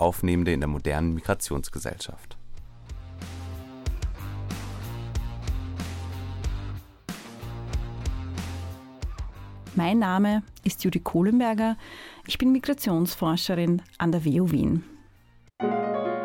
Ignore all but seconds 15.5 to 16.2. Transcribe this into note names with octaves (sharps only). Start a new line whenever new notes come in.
A#2 G#3 F#5
F5
D#5
C#5
F4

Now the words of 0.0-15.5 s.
Aufnehmende in der modernen Migrationsgesellschaft. Mein Name ist Judy Kohlenberger. Ich bin Migrationsforscherin an der WU Wien.